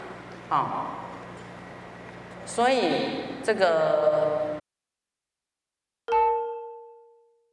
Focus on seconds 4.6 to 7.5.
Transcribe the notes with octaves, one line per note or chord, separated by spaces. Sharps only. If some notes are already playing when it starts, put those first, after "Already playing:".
A#4 A5